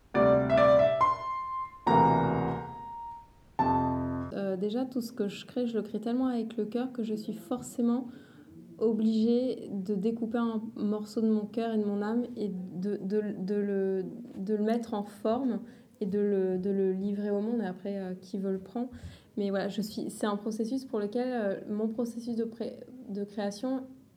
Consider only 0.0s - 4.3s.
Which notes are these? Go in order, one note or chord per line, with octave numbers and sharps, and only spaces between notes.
D2 C3 G3 D5
E5
D5
E5
C6
E1 D2 C3 E3 A#3 A#5
F2 C3 F3 A5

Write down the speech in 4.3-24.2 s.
Euh, déjà, tout ce que je crée, je le crée tellement avec le cœur que je suis forcément obligée de découper un morceau de mon cœur et de mon âme et de, de, de, le, de le mettre en forme et de le, de le livrer au monde et après euh, qui veut le prendre. Mais voilà, je suis, c'est un processus pour lequel euh, mon processus de, pré, de création